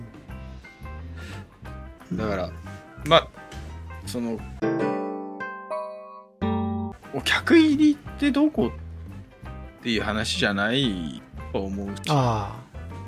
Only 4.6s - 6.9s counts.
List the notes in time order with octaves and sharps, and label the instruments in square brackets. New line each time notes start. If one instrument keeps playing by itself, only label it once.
[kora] C3 D#3 A3 [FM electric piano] E4
[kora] G3 A3 B4 [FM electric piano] D4 A4 C#5
[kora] C5
[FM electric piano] D#5 B5 C#6
[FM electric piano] F#2 A3 A#5 [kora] G3